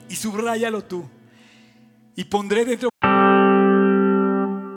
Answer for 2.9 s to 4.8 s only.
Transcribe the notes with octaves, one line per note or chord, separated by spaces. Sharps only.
G3 C4 G4 A4